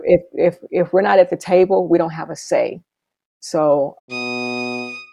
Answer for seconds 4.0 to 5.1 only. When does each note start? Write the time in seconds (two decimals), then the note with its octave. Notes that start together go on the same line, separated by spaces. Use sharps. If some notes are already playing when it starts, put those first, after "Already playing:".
4.11 B2 D#6